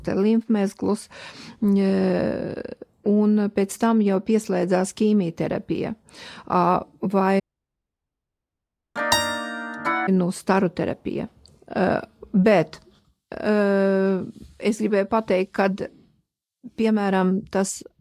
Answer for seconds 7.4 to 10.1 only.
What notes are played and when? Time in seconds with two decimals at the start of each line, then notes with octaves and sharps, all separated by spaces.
8.96 A#3 D4 D#4
9.12 A#5
9.85 D4 E4 F#5